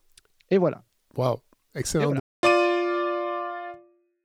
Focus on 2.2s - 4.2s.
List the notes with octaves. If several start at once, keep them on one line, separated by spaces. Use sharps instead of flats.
F4 D5 D6 D#7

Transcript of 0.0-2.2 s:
Et voilà. Wow. Excellente Et voilà.